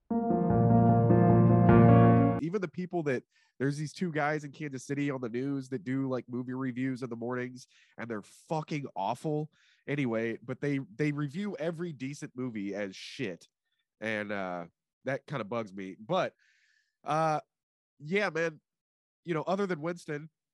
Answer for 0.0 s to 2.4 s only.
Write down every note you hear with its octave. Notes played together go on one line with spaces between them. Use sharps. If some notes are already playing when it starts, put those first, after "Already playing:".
A#3
F3
A#2
A#3
A#2
F3
A#2
F3
A#2
C#4
C#4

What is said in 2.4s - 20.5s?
Even the people that there's these two guys in Kansas City on the news that do like movie reviews in the mornings, and they're fucking awful. Anyway, but they they review every decent movie as shit, and uh, that kind of bugs me. But uh, yeah, man, you know, other than Winston,